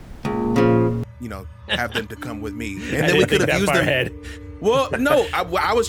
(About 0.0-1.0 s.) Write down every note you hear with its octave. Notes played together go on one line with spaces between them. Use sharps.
C#2 A#2
C#3 F3